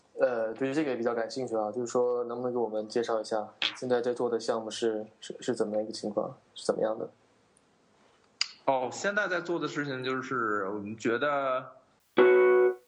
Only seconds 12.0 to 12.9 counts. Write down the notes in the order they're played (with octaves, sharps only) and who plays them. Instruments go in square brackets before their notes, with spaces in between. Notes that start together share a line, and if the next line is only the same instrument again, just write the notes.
[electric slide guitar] F#4 B4 C#5